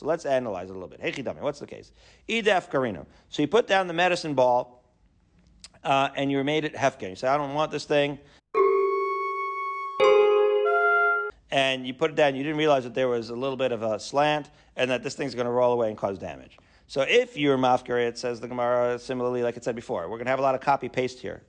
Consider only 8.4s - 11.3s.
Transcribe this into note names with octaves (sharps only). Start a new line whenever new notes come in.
F#4 G4 A4 C#6
F#4 G#4 A4 C5 C6
F5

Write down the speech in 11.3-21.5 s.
and you put it down, you didn't realize that there was a little bit of a slant and that this thing's going to roll away and cause damage. So if you're mafkir, it says the Gemara similarly, like it said before, we're going to have a lot of copy paste here.